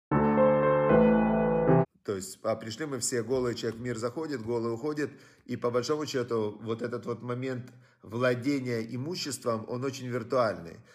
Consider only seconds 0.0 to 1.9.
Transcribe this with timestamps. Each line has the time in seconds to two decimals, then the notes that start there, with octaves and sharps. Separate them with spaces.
0.11 D2 D3 A4
0.37 C5
0.63 C5
0.89 A1 A2 E3 B4
1.67 C3 E3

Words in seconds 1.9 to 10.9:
То есть, а пришли мы все голые, человек в мир заходит, голый уходит, и по большому счету вот этот вот момент владения имуществом, он очень виртуальный.